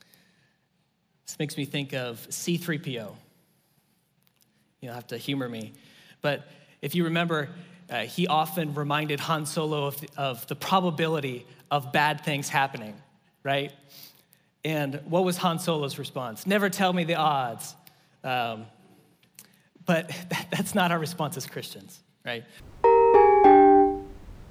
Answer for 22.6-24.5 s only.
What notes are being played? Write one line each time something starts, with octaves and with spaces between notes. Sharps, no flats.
G4 A#4 A#5
G4 G#4 G#5
D4 G4 G5